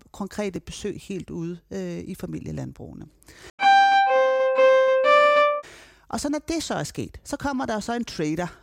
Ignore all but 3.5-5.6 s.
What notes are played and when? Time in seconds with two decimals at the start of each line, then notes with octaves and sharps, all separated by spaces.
3.60 G5
4.08 C5
4.56 C5
5.05 D5